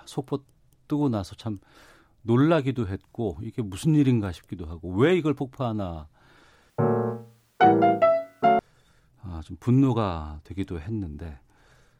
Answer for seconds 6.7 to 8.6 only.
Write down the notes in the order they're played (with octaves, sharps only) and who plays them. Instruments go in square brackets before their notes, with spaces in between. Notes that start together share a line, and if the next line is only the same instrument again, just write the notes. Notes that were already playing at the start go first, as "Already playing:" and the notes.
[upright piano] A#2 F#3 A3
A2 E3 G3 A#3 F#5
F5
E5
F#3 A3 F5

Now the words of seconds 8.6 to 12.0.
아, 좀 분노가 되기도 했는데